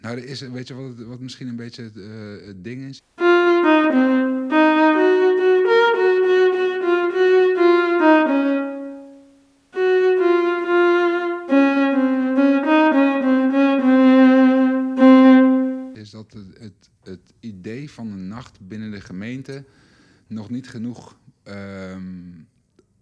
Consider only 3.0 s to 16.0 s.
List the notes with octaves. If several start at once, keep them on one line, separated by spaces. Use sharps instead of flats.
F4
D#4
C4
D#4
F#4
F#4
A#4
F#4
F#4
F#4
F4
F#4
F4
D#4
C#4
F#4
F4
F4
C#4
C4
C#4
D#4
C#4
C4
C#4
C4
C4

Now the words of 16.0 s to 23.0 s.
Is dat het, het, het idee van een nacht binnen de gemeente nog niet genoeg. ehm,